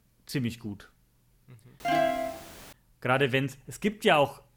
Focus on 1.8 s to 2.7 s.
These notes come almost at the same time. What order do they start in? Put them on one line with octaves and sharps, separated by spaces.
F5 C4 E4 E5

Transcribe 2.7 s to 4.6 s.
Gerade wenn es, es gibt ja auch,